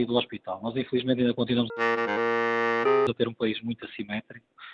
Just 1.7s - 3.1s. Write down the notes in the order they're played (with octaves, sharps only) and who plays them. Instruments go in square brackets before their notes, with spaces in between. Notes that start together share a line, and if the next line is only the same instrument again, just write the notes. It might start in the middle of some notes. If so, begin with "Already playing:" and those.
Already playing: [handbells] A#4
[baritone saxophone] A#2
A#2
G#2
A#2
[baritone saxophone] C3 [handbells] G#4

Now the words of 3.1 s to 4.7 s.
a ter um país muito assimétrico,